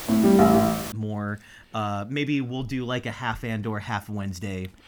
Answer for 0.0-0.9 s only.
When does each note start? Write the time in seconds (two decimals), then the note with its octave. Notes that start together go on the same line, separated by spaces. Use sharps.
0.08 A2
0.23 G3
0.39 A1
0.54 A1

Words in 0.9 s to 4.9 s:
more. Uh, maybe we'll do like a half Andor, half Wednesday